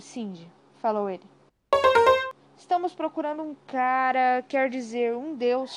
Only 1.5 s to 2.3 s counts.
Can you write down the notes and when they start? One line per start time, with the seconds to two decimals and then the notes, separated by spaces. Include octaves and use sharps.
1.73 C#5
1.84 C5
1.95 A#4
2.06 C5